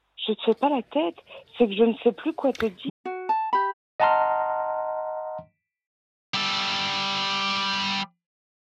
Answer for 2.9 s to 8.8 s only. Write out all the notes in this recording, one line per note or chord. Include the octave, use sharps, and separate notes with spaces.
F#4
A5
G4 B5
D#5 F#5 A5 A#5 C6 F6
G3 A4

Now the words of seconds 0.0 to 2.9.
je ne te fais pas la tête, c'est que je ne sais plus quoi te dire.